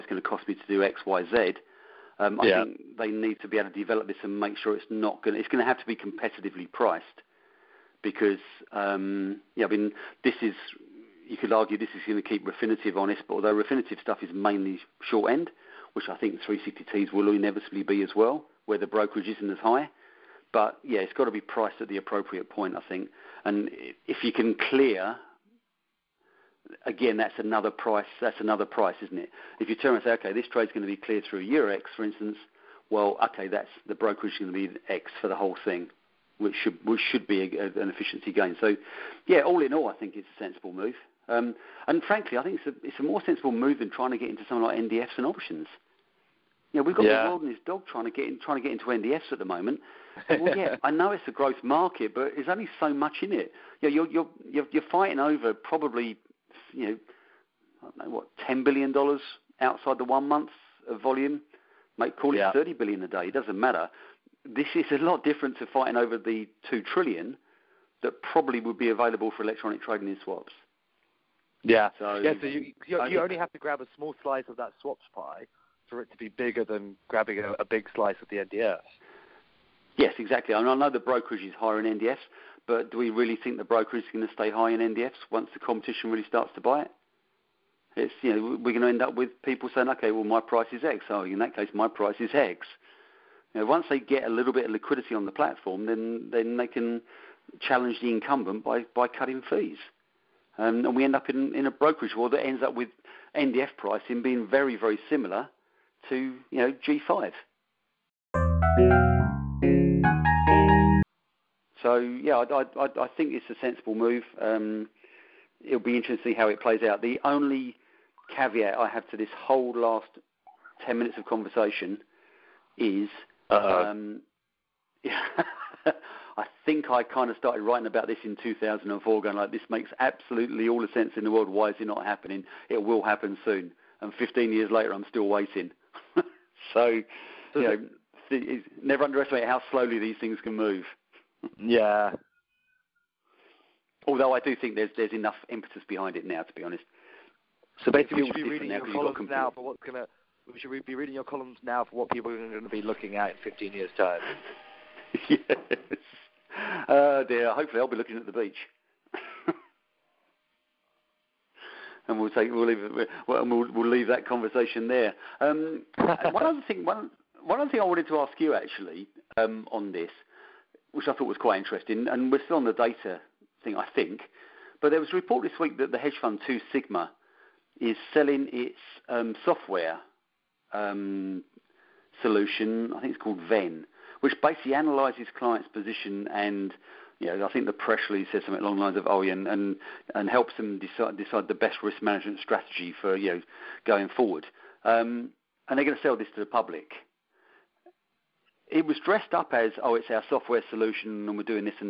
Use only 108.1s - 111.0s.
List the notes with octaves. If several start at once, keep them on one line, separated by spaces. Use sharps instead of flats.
E2 C5 D5
E5 F#5
B2 F#3
F5 G5
C#2
C#3 F3
D#2 F#5 G#5
G#5 A#5
D#3 G3 G#5 A#5
G#5 A#5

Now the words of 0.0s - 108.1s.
it's going to cost me to do X Y Z. Um, I yeah. think they need to be able to develop this and make sure it's not going. It's going to have to be competitively priced because um, yeah, I mean this is you could argue this is going to keep Refinitiv honest, but although Refinitiv stuff is mainly short end, which I think 360Ts will inevitably be as well, where the brokerage isn't as high. But yeah, it's got to be priced at the appropriate point, I think. And if you can clear, again, that's another price. That's another price, isn't it? If you turn and say, okay, this trade's going to be cleared through Eurex, for instance, well, okay, that's the brokerage going to be X for the whole thing, which should which should be a, an efficiency gain. So, yeah, all in all, I think it's a sensible move. Um, and frankly, I think it's a, it's a more sensible move than trying to get into something like NDFs and options. You know, we've got yeah. the world and his dog trying to get in, trying to get into NDFs at the moment. well, yeah, I know it's a growth market, but there's only so much in it. You know, you're you're you're, you're fighting over probably, you know, I don't know what, ten billion dollars outside the one month of volume. Make call it yeah. thirty billion a day. It doesn't matter. This is a lot different to fighting over the two trillion that probably would be available for electronic trading in swaps. Yeah. So, yeah. So you you, you only have to grab a small slice of that swaps pie for it to be bigger than grabbing a, a big slice of the NDFs. Yes, exactly. I, mean, I know the brokerage is higher in NDFs, but do we really think the brokerage is going to stay high in NDFs once the competition really starts to buy it? It's you know we're going to end up with people saying, okay, well my price is X. Oh, in that case, my price is X. You know, once they get a little bit of liquidity on the platform, then then they can challenge the incumbent by, by cutting fees. Um, and we end up in, in a brokerage war that ends up with NDF pricing being very, very similar to you know G5.